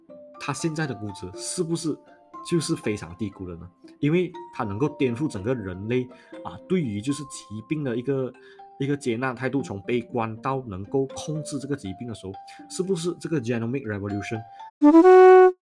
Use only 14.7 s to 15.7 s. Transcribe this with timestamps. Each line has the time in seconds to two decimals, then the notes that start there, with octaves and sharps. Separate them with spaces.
14.82 D4
14.92 E4
15.03 F#4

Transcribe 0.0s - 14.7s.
它现在的估值是不是？就是非常低估了呢，因为它能够颠覆整个人类啊，对于就是疾病的一个一个接纳态度，从悲观到能够控制这个疾病的时候，是不是这个 genomic revolution